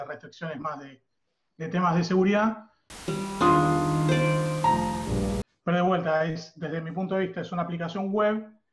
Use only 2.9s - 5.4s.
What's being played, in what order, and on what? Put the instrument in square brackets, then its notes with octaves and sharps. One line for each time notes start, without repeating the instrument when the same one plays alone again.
[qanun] G3
[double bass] E2 D#3 [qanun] D4 [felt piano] F4 C6 D#6
[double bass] D#3
[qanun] C5 D5
[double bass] F1 F3 [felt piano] A#5
[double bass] A#1 G2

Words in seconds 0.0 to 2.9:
restricciones más de, temas de seguridad.